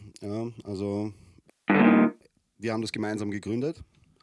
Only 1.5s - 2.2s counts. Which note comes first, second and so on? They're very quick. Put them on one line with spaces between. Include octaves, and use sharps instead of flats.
G2 D3 A#2 D#3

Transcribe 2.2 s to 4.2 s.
wir haben das gemeinsam gegründet,